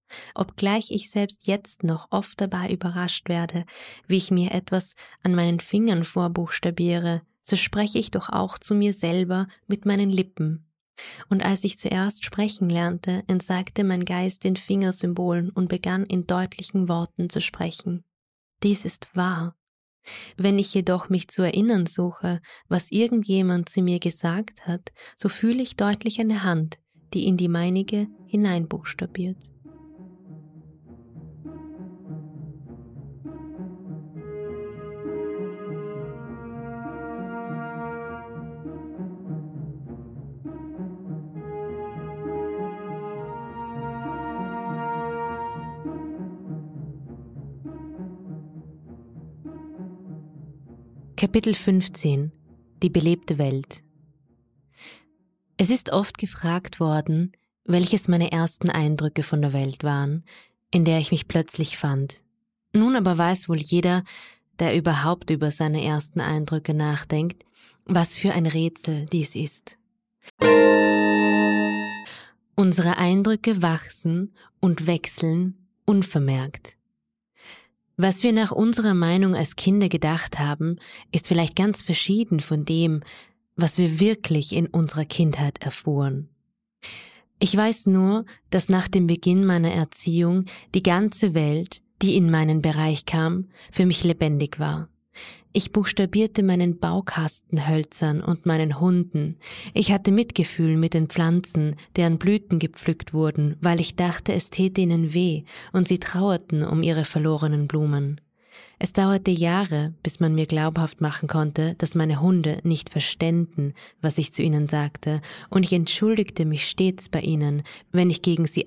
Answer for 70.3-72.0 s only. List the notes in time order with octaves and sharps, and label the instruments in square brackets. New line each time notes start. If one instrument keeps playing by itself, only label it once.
[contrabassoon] G#2 [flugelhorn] G#3 [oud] A#4 C5 [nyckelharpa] A5 A#5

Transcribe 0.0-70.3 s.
obgleich ich selbst jetzt noch oft dabei überrascht werde, wie ich mir etwas an meinen Fingern vorbuchstabiere, so spreche ich doch auch zu mir selber mit meinen Lippen. Und als ich zuerst sprechen lernte, entsagte mein Geist den Fingersymbolen und begann in deutlichen Worten zu sprechen. Dies ist wahr. Wenn ich jedoch mich zu erinnern suche, was irgendjemand zu mir gesagt hat, so fühle ich deutlich eine Hand, die in die meinige hineinbuchstabiert. Kapitel 15 Die belebte Welt Es ist oft gefragt worden, welches meine ersten Eindrücke von der Welt waren, in der ich mich plötzlich fand. Nun aber weiß wohl jeder, der überhaupt über seine ersten Eindrücke nachdenkt, was für ein Rätsel dies ist.